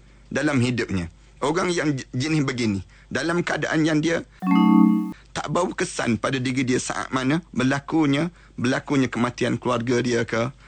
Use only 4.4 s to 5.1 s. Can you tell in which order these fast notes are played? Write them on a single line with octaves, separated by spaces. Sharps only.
F#3 C#4 A3 D#4